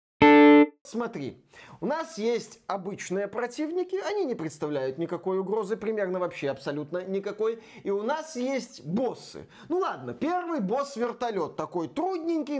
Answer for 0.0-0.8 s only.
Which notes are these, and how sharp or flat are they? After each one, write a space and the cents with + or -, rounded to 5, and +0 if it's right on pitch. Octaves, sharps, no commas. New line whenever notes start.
D4 +0 A4 +0